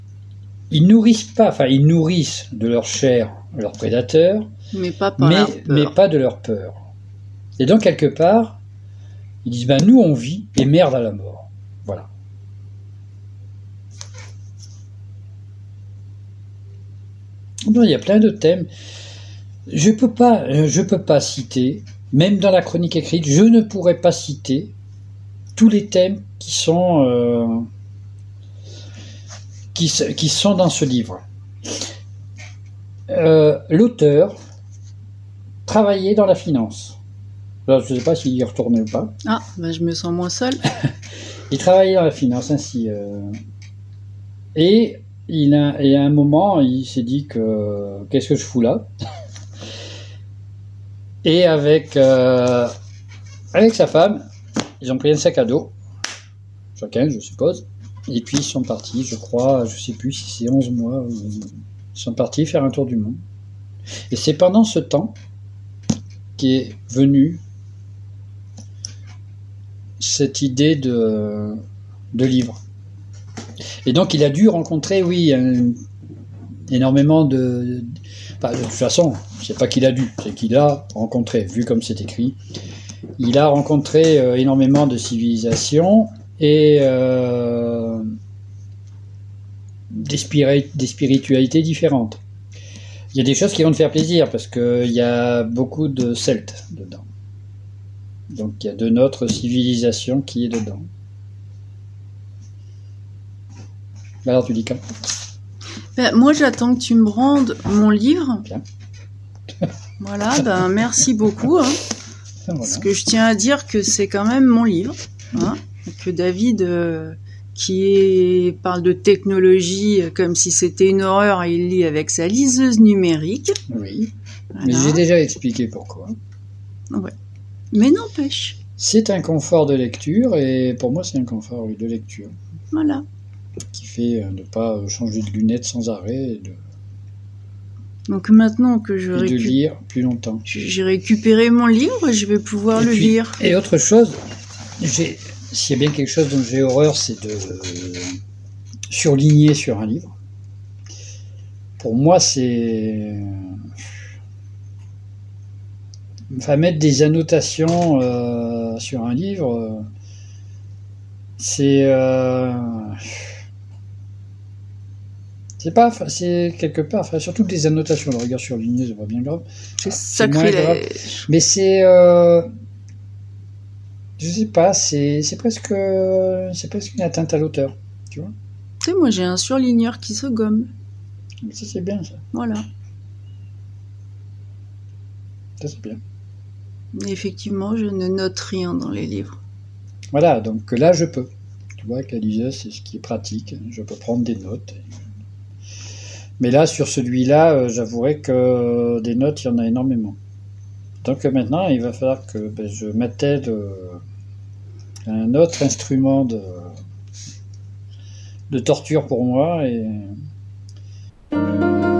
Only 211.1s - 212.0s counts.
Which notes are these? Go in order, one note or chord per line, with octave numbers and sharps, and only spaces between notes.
G2 F3 G#3 D4 D#4 A#4
F4
F4